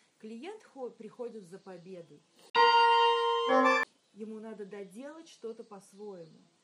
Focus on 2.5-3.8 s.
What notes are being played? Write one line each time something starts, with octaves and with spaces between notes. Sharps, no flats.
A#4 A#5 C6
C4 C#5
A5 D6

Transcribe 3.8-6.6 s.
Ему надо доделать что-то по-своему.